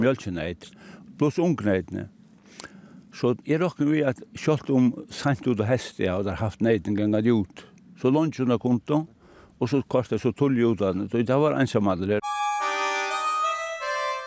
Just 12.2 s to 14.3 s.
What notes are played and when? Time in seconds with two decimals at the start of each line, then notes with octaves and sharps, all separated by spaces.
12.23 G#5 D6
12.61 D4 D#4 G4
13.10 D#5
13.44 E5
13.81 C5 D5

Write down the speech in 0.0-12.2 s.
mjølkjeneit, pluss ungneitene. Så jeg råkker vi at kjølt om sent ut og hest jeg har haft neiten ganger ut. så lunch under konto, og så kostet så tull ut av den. Så det var ensam alle der